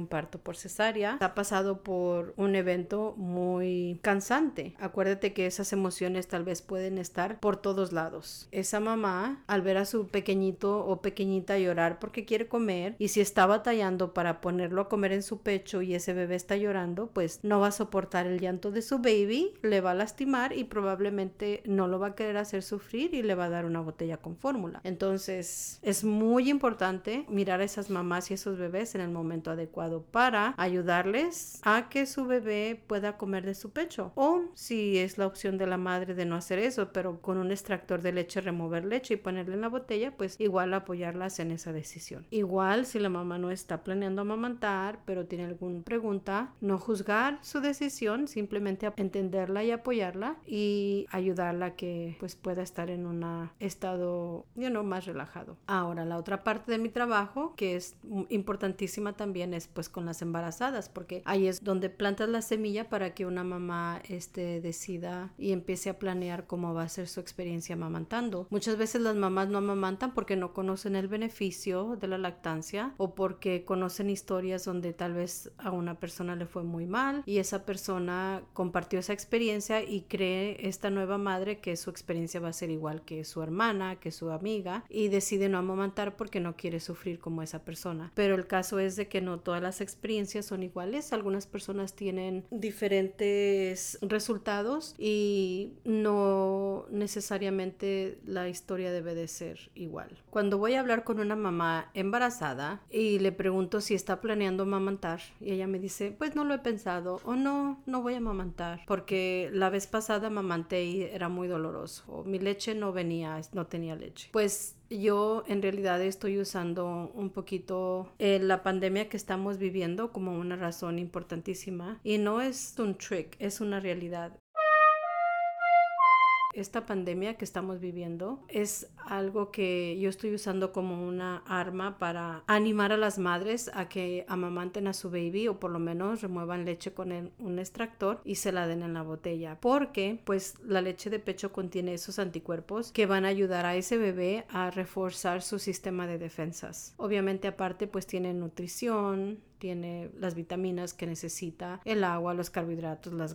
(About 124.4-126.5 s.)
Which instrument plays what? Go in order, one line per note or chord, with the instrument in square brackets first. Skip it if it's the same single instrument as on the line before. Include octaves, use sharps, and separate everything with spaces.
[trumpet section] D#5
F5
F5
C6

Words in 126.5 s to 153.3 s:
Esta pandemia que estamos viviendo es algo que yo estoy usando como una arma para animar a las madres a que amamanten a su baby o por lo menos remuevan leche con un extractor y se la den en la botella porque pues la leche de pecho contiene esos anticuerpos que van a ayudar a ese bebé a reforzar su sistema de defensas. Obviamente aparte pues tiene nutrición, tiene las vitaminas que necesita, el agua, los carbohidratos, las